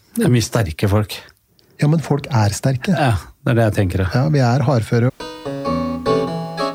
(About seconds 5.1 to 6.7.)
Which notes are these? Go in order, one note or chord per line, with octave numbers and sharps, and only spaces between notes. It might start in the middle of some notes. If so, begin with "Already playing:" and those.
D#4 B4
C#3
E2 C#4
C3 E3 A3 C#4 B4
E3
C#4 D4 G#4 D#5 E5 G#5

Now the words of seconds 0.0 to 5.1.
Det er mye sterke folk. Ja, men folk er sterke. Ja, det er det jeg tenker. ja. Vi er hardføre,